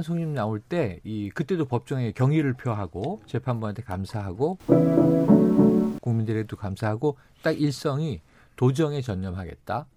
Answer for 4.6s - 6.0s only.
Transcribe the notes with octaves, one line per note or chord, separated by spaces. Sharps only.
C#3 E3 B3 E4
C#3 E3 B3 E4
D3 F#3 A3
D3 F#3 A3